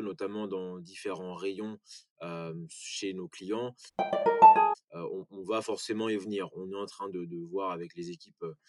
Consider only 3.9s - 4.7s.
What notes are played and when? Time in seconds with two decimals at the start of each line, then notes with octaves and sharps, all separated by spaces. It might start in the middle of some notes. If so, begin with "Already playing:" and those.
3.99 G5
4.13 D5
4.26 A#4
4.42 A5
4.56 G#4